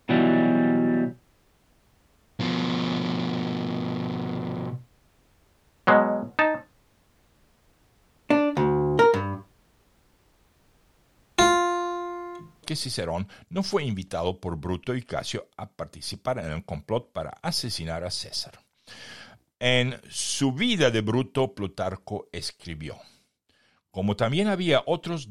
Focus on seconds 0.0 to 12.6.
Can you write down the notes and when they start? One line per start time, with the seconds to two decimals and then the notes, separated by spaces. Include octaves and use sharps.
0.09 B2 E3 F#3 G3
2.40 B2 F3
5.87 B2 F#3 G#3
6.39 D#4 A5
8.30 D4
8.57 D2
8.99 A#4
9.14 G2
11.39 F4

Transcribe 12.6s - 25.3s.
que Cicerón, no fue invitado por Bruto y Casio a participar en el complot para asesinar a César. En su vida de Bruto, Plutarco escribió, como también había otros